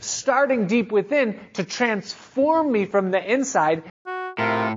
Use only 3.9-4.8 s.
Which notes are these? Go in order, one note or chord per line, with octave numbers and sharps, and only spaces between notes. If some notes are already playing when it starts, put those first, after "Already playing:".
F#4
A2 C3 F4 A#4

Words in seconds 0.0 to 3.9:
starting deep within to transform me from the inside